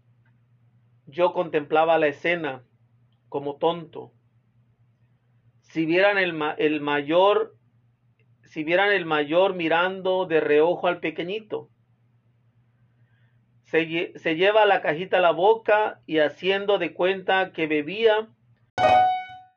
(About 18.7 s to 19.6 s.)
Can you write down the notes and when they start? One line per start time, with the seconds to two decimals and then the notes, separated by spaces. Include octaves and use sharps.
18.78 F#5
18.83 D#5
18.89 F#5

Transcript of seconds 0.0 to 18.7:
Yo contemplaba la escena como tonto. Si vieran el, el mayor si vieran el mayor mirando de reojo al pequeñito. Se, lleva la cajita a la boca y haciendo de cuenta que bebía,